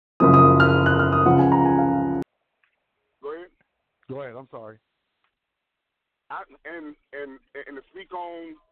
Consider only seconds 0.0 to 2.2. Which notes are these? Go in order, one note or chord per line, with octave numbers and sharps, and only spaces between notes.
F#1 F#2 F3 D#6
D#6
F6
F#6
F6
D#6
C#2 C#3 F3 F#5
G#5
A#5
G#5
F5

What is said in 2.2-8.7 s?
Go ahead. Go ahead. I'm sorry. I, and and and to speak on,